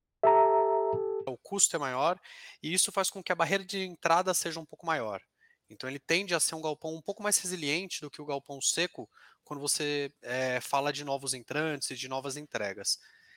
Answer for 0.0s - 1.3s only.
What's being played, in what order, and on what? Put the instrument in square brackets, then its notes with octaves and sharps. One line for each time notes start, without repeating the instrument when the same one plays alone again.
[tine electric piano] G4 A4 [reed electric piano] E5 A#5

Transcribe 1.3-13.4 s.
O custo é maior e isso faz com que a barreira de entrada seja um pouco maior. Então ele tende a ser um galpão um pouco mais resiliente do que o galpão seco quando você é, fala de novos entrantes e de novas entregas.